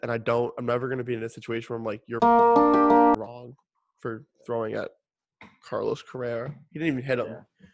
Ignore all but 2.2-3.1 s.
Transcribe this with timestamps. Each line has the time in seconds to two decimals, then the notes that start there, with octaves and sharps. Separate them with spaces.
2.22 A#3
2.39 A#3
2.56 D4
2.74 G4
2.90 A#3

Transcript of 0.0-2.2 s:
And I don't, I'm never going to be in a situation where I'm like, you're